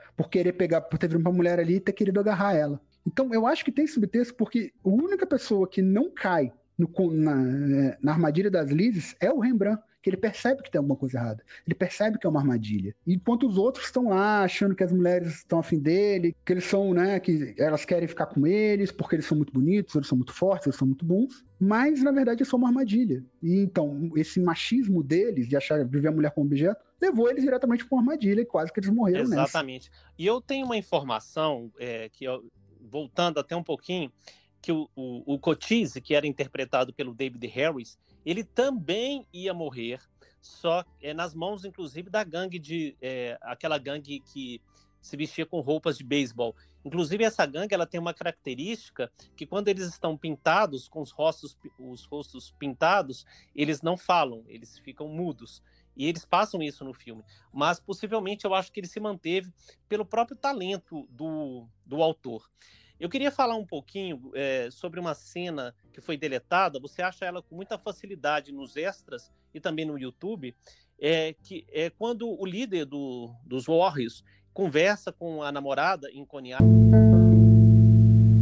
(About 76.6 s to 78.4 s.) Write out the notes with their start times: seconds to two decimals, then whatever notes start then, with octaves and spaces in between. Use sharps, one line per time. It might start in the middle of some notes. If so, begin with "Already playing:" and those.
Already playing: A2 F3 A3
76.73 A#1
76.93 A3
77.13 F3
77.33 A2